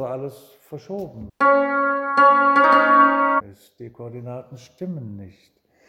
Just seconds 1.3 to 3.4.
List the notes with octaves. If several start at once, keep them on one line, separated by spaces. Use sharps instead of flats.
C#4
C#4
C#4
D#4
C#4